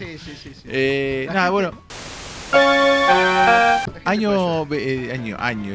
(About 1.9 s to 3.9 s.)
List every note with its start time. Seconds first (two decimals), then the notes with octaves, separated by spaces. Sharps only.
2.53 C#4 C#5 F5 C#6 F6 A6
3.08 F#3 G5
3.47 A#3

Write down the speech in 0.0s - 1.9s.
Sí, sí, sí. Eh, nada, bueno,